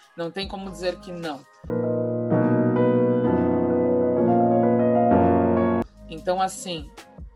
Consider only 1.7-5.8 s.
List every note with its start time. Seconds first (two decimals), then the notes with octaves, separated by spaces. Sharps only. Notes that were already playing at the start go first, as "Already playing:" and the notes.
Already playing: A#2 F3 A#3 D#4 A#4 B4
1.83 D#5
2.30 B2 F#3 A#3 D#4
2.76 B4
3.23 F#2 F3 B3 D#4
3.70 B4
3.85 C#5
4.01 D#5
4.17 A#2 F3 A#3 C#4 C#5
4.28 F5
4.40 D#5
4.51 C#5
4.63 B4
4.79 D#5
4.95 F5
5.11 F#2 F3 A#3 C#4
5.57 C#5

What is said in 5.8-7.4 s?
Então, assim,